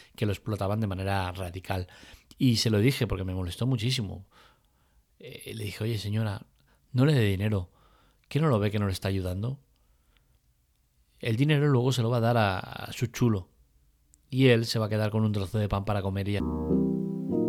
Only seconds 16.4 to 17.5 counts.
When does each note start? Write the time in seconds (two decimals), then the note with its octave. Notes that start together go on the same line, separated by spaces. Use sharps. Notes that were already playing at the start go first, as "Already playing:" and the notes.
Already playing: D#2 D#3 F#3 B3
16.69 E3 G3 C4
17.29 A#2 F#3 A#3 D#4